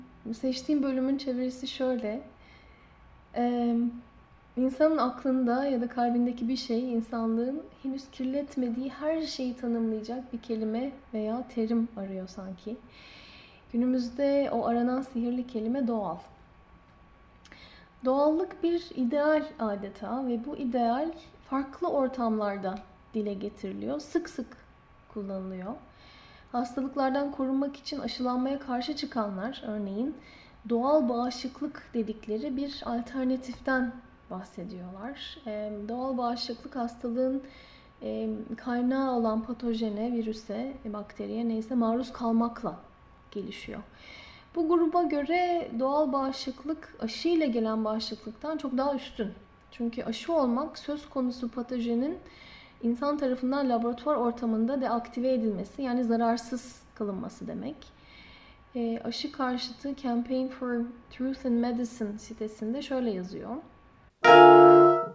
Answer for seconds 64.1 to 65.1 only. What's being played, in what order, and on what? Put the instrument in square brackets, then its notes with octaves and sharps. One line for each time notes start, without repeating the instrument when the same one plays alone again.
[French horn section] D3 F4 [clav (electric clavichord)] A#4 [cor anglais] E5 [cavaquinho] F5 G#5